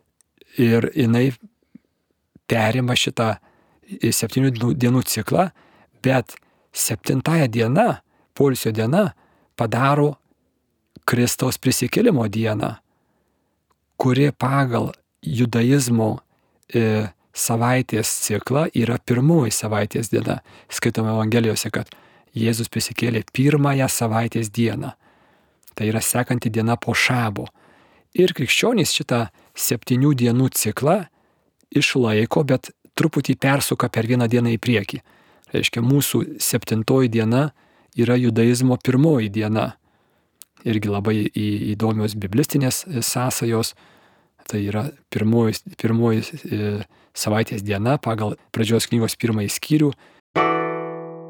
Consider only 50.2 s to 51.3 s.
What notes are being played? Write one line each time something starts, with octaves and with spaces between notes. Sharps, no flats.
E3 F#4 A4 D5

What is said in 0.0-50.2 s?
Ir jinai perima šitą septynių dienų ciklą, bet septintąją dieną, polisio diena, padaro Kristaus prisikėlimo dieną, kuri pagal judaizmo e, savaitės ciklą yra pirmoji savaitės diena. Skaitome Evangelijose, kad Jėzus prisikėlė pirmąją savaitės dieną. Tai yra sekanti diena po šabo. Ir krikščionys šitą septynių dienų ciklą išlaiko, bet truputį persuka per vieną dieną į priekį. Reiškia, mūsų septintoji diena yra judaizmo pirmoji diena. Irgi labai įdomios biblistinės sąsajos. Tai yra pirmoji, pirmoji e, savaitės diena pagal pradžios knygos pirmąjį skyrių